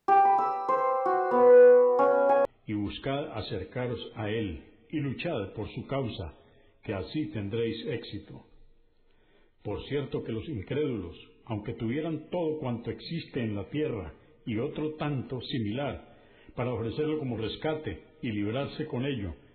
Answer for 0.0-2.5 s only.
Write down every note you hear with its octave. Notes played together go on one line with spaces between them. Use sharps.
G4
B5
E6
C5
F#4
B3
C#4
G#5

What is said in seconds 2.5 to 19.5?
y buscad acercaros a Él y luchad por su causa, que así tendréis éxito. Por cierto que los incrédulos, aunque tuvieran todo cuanto existe en la tierra y otro tanto similar, para ofrecerlo como rescate y librarse con ello